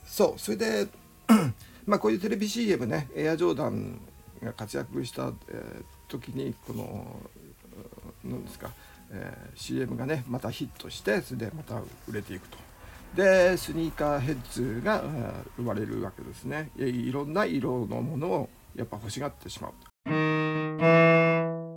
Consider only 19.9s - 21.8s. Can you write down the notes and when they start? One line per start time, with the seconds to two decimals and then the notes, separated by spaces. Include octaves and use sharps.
20.08 D#3
20.80 E3